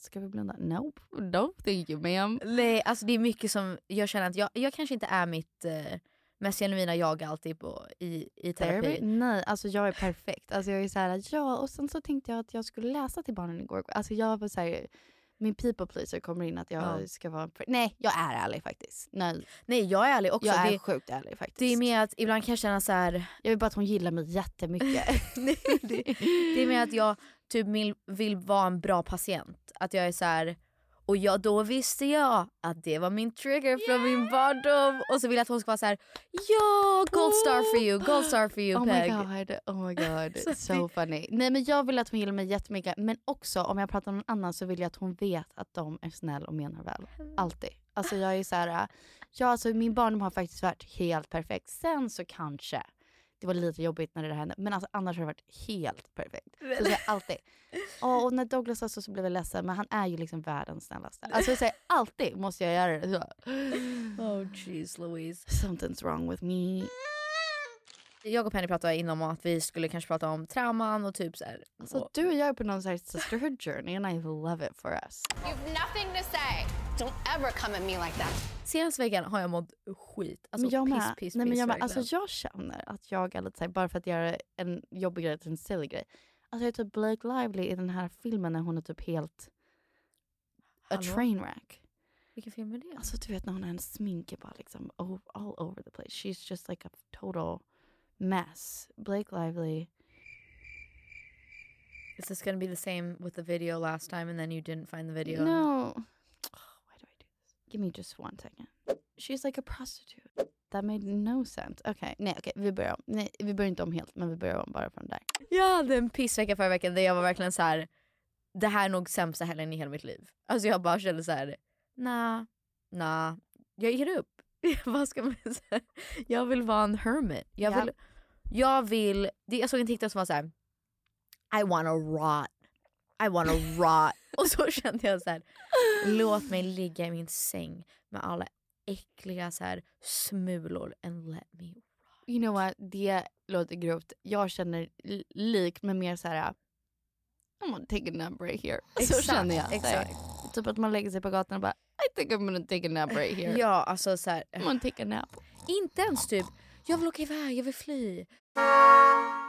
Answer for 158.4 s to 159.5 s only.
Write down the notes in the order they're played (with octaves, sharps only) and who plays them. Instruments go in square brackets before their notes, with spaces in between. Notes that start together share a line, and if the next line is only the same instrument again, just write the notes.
[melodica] A#3 C#4 A#4 C#5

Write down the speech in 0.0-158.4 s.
Ska vi blunda? Nope, no thank you ma'am. Nej, alltså det är mycket som jag känner att jag, jag kanske inte är mitt eh, mest genuina jag alltid på, i, i terapi. Therapy? Nej, alltså jag är perfekt. Alltså jag är så här, ja och sen så tänkte jag att jag skulle läsa till barnen igår. Alltså jag var så här, min people pleaser kommer in att jag Ja. ska vara... Nej, jag är ärlig faktiskt. Nej, Nej jag är ärlig också. jag är det, sjukt ärlig faktiskt. det är mer att ibland kan jag känna så här. Jag vill bara att hon gillar mig jättemycket. det, det är mer att jag typ vill, vill vara en bra patient. Att jag är så här. Och jag, då visste jag att det var min trigger från min barndom. Och så vill jag att hon ska vara så här. ja gold star for you, gold star for you Oh my Peg. god, oh my god. Så so funny. Nej men jag vill att hon gillar mig jättemycket. Men också om jag pratar med någon annan så vill jag att hon vet att de är snäll och menar väl. Alltid. Alltså jag är så här, ja alltså min barndom har faktiskt varit helt perfekt. Sen så kanske det var lite jobbigt när det där hände. Men alltså, annars har det varit helt perfekt. Så säger jag alltid. Åh, och när Douglas sa så, så blev jag ledsen men han är ju liksom världens snällaste. Alltså jag säger alltid måste jag göra det så. Oh jeez Louise. Something's wrong with me. Jag och Penny pratade innan om att vi skulle kanske prata om trauman och typ så här. Så och, du och jag är på någon slags sisterhood journey and I love it for us. You've nothing to say. Don't ever come at me like that. Senaste veckan har jag mått skit. Alltså men jag piss, med. piss, Nej, men piss jag, med. Alltså, jag känner att jag är lite såhär, bara för att göra en jobbig grej till en silly grej. Alltså jag är typ Blake Lively i den här filmen när hon är typ helt a Hallå? train wreck. Vilken film är det? Alltså du vet när hon har en smink bara liksom all, all over the place. She's just like a total mess. Blake Lively. Is this gonna be the same with the video last time and then you didn't find the video? No. Oh, why do I do this? Give me just one second. She's like a prostitute. That made no sense. Okej, nej okej vi börjar om. Nej, vi börjar inte om helt men vi börjar om bara från där. Jag hade en pissvecka förra veckan där jag var verkligen så här. det här är nog sämsta helgen i hela mitt liv. Alltså jag bara kände så här. nah, nah, jag ger upp. Vad ska man säga? Jag vill vara en hermit. Jag Ja. vill, jag vill, det, jag såg en TikTok som var så här. I wanna rot. I wanna rot. Och så kände jag så här. låt mig ligga i min säng med alla äckliga så här smulor and let me You know what, det låter grovt. Jag känner li- likt men mer så här. I'm gonna take a nap right here. så Exakt, känner jag. Så exakt. Typ att man lägger sig på gatan och bara I think I'm gonna take a nap right here. Ja alltså så här. I'm gonna take a nap. Inte ens typ, jag vill åka iväg, jag vill fly.